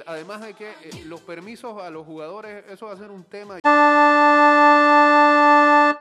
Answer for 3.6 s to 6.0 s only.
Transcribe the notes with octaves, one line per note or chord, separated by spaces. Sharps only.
D4 A5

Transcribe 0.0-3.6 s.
Además de que eh, los permisos a los jugadores, eso va a ser un tema